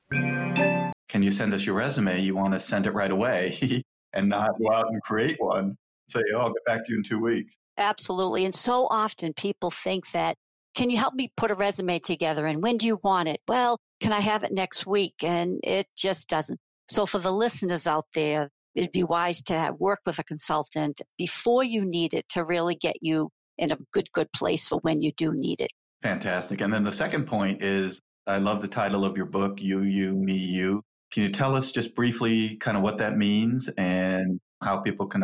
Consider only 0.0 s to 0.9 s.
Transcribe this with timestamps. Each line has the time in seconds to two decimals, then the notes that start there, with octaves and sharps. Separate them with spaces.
0.12 C#3 F3 G3 B3 G6 D7 D#7
0.57 C#4 D5 A5 A6